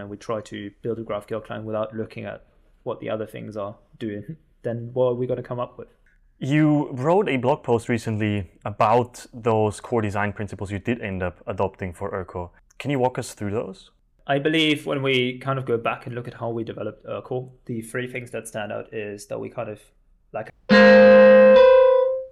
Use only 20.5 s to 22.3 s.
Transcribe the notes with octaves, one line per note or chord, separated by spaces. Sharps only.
G#3 A#3 C5
B4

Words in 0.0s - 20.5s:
and we try to build a GraphQL client without looking at what the other things are doing, then what are we going to come up with? You wrote a blog post recently about those core design principles you did end up adopting for Urql. Can you walk us through those? I believe when we kind of go back and look at how we developed Urql, the three things that stand out is that we kind of, like